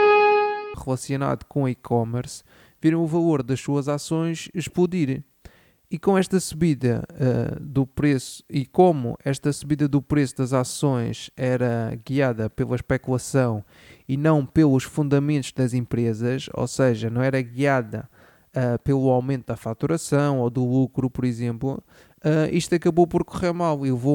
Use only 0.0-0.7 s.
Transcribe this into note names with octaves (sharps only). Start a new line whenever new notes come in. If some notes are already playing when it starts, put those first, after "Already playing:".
Already playing: G#4